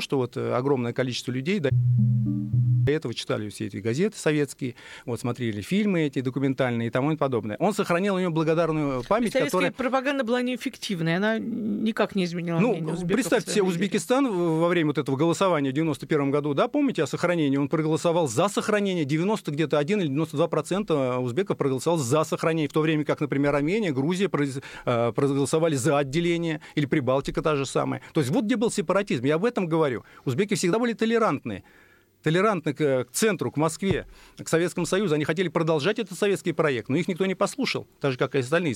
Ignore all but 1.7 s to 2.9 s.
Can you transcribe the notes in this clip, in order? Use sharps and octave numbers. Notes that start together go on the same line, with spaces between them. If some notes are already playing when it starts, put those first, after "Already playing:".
B2
G#3
D4
B2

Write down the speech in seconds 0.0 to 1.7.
что вот э, огромное количество людей до